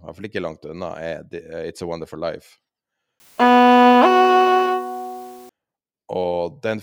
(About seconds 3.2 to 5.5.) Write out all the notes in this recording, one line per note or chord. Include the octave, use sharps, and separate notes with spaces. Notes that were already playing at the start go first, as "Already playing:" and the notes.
B3
F#4